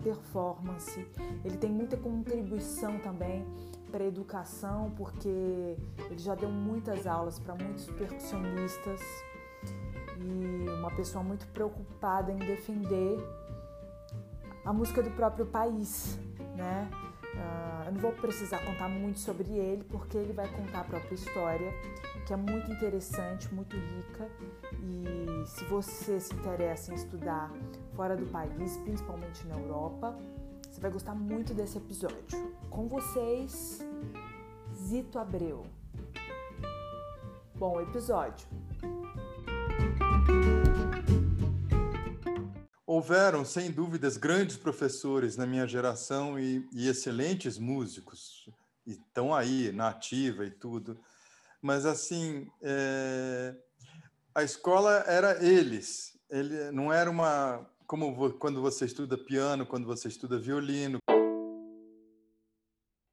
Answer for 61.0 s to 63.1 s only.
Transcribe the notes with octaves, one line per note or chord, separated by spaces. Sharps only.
A3 E4 A4